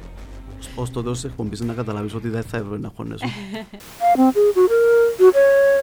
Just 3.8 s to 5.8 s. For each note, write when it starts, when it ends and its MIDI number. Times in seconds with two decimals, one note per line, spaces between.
4.01 4.17 77
4.17 4.29 60
4.35 4.50 68
4.56 4.66 66
4.69 5.04 70
5.20 5.29 66
5.34 5.79 73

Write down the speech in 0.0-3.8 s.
Ως το τέλο τη εκπομπής να καταλάβεις ότι δεν θα έπρεπε να χωνέσουν.